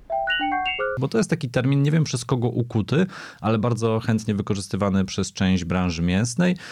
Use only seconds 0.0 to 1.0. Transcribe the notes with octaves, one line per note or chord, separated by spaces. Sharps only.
E5 G5
F#6 A#6 F7 F#7
D4 G5 C#7
F#5 C#6 G6 C7
C7 C#7 E7 F7
G#4 C5 D6 F6 F#6